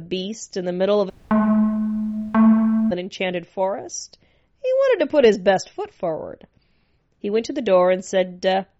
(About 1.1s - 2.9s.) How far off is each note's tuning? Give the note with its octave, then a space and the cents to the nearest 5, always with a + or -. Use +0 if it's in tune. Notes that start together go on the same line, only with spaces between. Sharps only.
A3 -40
A3 +10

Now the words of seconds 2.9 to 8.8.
an enchanted forest, he wanted to put his best foot forward. He went to the door and said, uh,